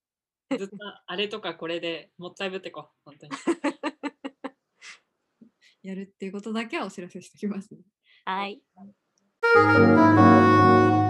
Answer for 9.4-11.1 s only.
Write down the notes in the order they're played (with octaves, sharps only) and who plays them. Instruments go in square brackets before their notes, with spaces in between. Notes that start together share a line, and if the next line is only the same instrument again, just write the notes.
[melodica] A#4
[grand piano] G#2 [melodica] G#4
[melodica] A#4
[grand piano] D#3 F#3 A#3 C#4
[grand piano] G#2 [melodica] E4
[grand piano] D#3 F#3 A#3 C#4 [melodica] F#4
[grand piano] G#2
D#3 F#3 A#3 C#4
G#2